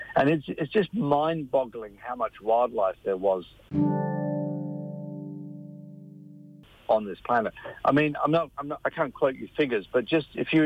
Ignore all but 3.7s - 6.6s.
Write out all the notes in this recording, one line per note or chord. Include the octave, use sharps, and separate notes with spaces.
D3 F3 G3 D4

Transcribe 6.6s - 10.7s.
on this planet. I mean, I'm not, I'm not, I can't quote you figures, but just if you're